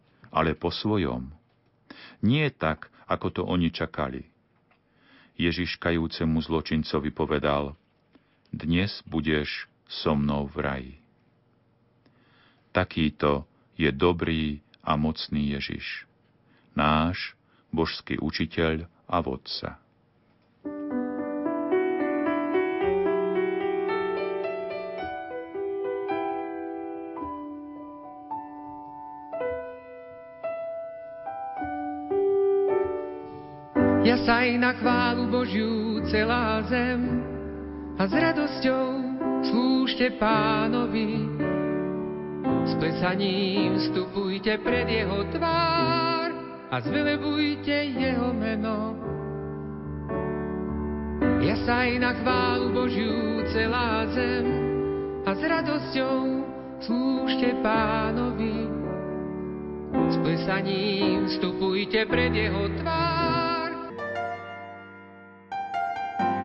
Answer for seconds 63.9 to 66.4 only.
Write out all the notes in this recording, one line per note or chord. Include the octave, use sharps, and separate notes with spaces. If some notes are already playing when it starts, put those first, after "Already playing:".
Already playing: G2 F3 A#3
D5
F5
G5
F5
G5
G2 F3 C4 G5